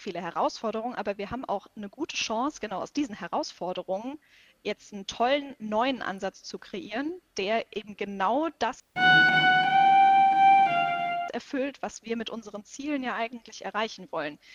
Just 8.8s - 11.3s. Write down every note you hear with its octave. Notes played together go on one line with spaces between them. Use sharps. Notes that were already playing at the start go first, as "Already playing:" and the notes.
F#5
F#5
G5
G5
F5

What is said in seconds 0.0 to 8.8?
viele Herausforderungen, aber wir haben auch eine gute Chance, genau aus diesen Herausforderungen jetzt einen tollen neuen Ansatz zu kreieren, der eben genau das